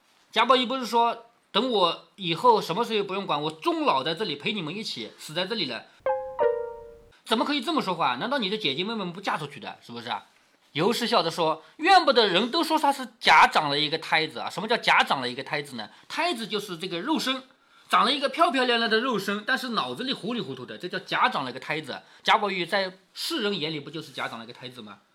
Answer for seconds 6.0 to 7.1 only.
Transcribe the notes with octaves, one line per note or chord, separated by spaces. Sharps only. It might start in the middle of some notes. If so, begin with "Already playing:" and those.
C5 G#5
A#4 B4 D5 A#5